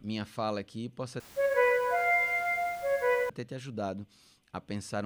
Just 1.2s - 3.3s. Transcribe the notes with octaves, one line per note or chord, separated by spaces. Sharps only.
C#5
C#5
B4
F5
C#5
B4